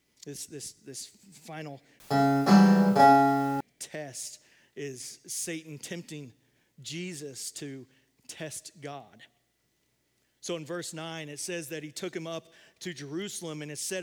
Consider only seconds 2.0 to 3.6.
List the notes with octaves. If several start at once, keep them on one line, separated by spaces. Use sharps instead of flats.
C#3
G#2 E3 F#3 G3
C#3 C#4